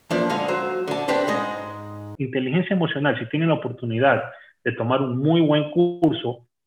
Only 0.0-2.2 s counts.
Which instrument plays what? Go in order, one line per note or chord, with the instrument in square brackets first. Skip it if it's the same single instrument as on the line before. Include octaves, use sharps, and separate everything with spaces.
[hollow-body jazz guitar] F3 A#3 D4 B4
D3 G#3 F5
F#3 C5
D3 A5
C4 D4 G4 B4 C5
G#2 G#3 D#5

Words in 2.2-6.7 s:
Inteligencia emocional, si tienen la oportunidad de tomar un muy buen curso